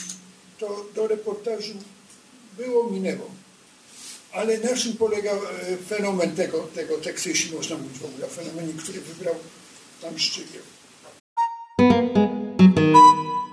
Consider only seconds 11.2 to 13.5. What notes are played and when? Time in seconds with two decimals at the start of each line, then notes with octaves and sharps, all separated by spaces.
11.37 A#5
11.79 B3
11.90 A#3
12.15 G#3
12.59 F#3
12.77 D#3
12.94 B5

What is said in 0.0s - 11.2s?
to do reportażu było, minęło. Ale na czym polega e, fenomen tego, tego tekstu, jeśli można mówić w ogóle o fenomenie, który wybrał tam Szczygieł?